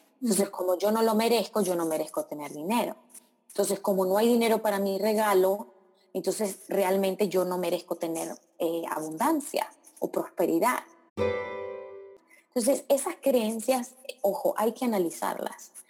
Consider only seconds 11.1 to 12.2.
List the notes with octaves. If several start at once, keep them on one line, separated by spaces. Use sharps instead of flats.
G4 A4 B4 C5 D5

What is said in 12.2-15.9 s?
Entonces, esas creencias, ojo, hay que analizarlas.